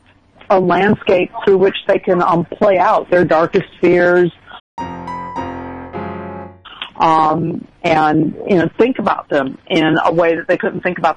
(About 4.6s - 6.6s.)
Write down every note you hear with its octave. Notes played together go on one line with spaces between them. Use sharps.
F1 F2 F3 A#5
B5
F1 F2 F3 A#5
F#2 C#3 F3 G#3